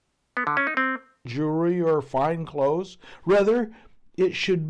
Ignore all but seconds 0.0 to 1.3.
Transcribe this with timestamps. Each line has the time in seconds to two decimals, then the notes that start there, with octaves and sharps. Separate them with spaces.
0.37 B3
0.47 D3
0.57 C#4
0.67 D#4
0.77 C4